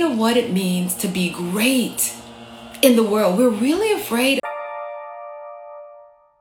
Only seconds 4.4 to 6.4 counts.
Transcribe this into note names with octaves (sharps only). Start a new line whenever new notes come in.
D5 F5 A5 A#5 D6 D#6